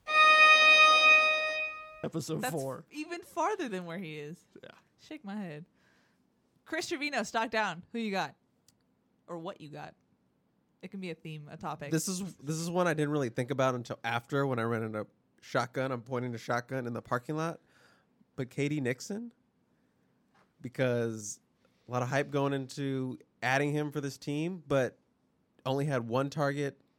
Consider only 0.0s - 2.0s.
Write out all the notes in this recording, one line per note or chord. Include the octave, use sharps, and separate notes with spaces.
D#5 D#6